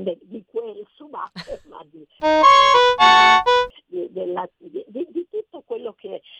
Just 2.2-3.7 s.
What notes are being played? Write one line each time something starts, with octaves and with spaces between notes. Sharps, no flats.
D#4
C#5 C6 C#6
B4
F#5 A5 C#6
B4